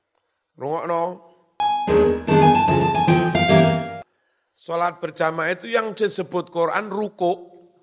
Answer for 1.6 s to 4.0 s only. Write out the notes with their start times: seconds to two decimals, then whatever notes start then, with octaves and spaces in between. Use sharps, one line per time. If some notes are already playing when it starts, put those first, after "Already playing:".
Already playing: G#5
1.87 D#2 D#3 G#3 B3 D4
2.27 D#2 D#3 G#3 B3 D4 A5
2.41 G#5
2.55 A5
2.68 D2 C#3 F3 A5
2.81 A5
2.94 G#5
3.07 D2 C#3 F3 G5
3.35 F5
3.48 G2 E3 G3 A#3 C#4